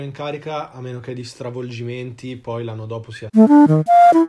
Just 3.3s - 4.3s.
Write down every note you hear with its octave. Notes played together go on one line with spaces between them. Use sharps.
A3
D4
D#3
F5
E4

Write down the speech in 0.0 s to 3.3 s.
in carica, a meno che di stravolgimenti, poi l'anno dopo sia